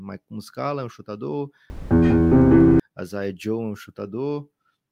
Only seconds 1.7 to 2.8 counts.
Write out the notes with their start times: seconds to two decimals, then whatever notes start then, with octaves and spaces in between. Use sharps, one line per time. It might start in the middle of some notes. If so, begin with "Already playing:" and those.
1.91 E2
2.10 E2
2.32 C3
2.51 E3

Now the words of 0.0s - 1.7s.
Mike Muscala é um chutador,